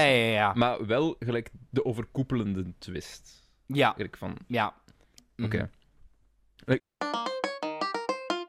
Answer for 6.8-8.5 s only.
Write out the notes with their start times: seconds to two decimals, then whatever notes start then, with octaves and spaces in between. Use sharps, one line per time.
7.01 D4
7.14 A#3
7.26 C5
7.44 C#5
7.63 D#3
7.81 G4
7.94 A#4
8.09 C5
8.30 F4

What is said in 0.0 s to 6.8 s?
ja, ja. Ja, maar wel gelijk de overkoepelende twist. ja. Van, ja. oké. Mhm.